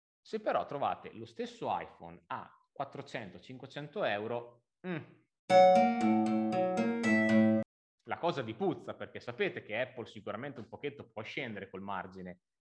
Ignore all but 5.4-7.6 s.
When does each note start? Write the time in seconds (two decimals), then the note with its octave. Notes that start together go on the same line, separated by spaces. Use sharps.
5.50 F#3 F#5
5.75 A#3
6.01 A2
6.26 A2
6.52 F#3
6.77 A#3
7.03 A2 E5
7.29 A2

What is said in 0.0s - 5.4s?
Se però trovate lo stesso iPhone a 400-500 euro, mm,